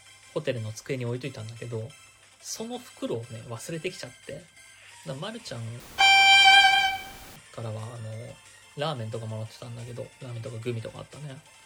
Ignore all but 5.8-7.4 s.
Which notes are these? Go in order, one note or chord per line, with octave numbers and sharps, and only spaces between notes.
G5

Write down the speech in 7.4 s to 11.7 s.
からは、あの、ラーメンとかもらってたんだけど、ラーメンとかグミとかあったね。